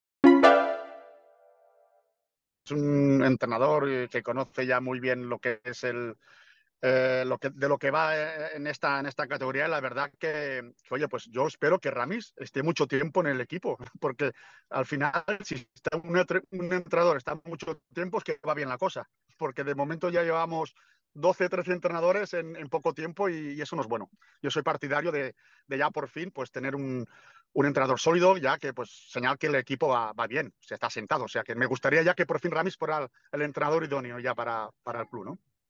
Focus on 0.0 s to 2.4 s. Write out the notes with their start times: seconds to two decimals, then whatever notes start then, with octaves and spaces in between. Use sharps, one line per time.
0.24 C#4 F4 B5
0.43 A4 B4 D5 E5 F5 G5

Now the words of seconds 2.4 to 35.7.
Es un entrenador que conoce ya muy bien lo que es el, eh, de lo que va eh, en esta, en esta categoría, la verdad que, que, oye, pues yo espero que Ramis esté mucho tiempo en el equipo, porque al final, si está un, un entrenador está mucho tiempo, es que va bien la cosa, porque de momento ya llevamos 12, 13 entrenadores en, poco tiempo y, eso no es bueno. Yo soy partidario de, de ya por fin pues tener un, un, entrenador sólido, ya que pues señal que el equipo va, va bien, se está sentado. O sea que me gustaría ya que por fin Ramis fuera el, el entrenador idóneo ya para, para el club, ¿no?